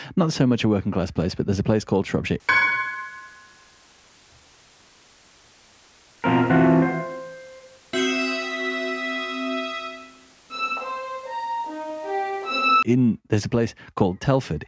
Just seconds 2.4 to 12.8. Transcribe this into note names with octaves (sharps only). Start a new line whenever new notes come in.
C6 F#6 G#6 C#7
B2 F3 C4 A#4
E3 A3 C4 F4 F#4
C5
C4 F#4 E5 D#6
E6
C5
A#5
D#4
G4
E6